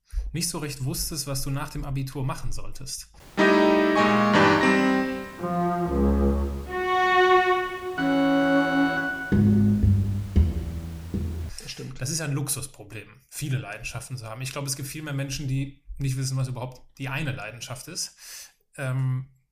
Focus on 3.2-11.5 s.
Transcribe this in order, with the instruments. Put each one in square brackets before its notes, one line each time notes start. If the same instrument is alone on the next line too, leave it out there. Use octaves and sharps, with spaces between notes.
[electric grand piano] G3 A3 D#4 E4 G4 D#5
A#2 G#3 D#5 G#5 C#6
G2 E3 D4 D#4 G4
G3 C4 A#6
[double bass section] F3
C#2
[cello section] F#4
[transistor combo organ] E3 F#4 F#5 [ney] C#4
[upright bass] G#1
G2
E2
E2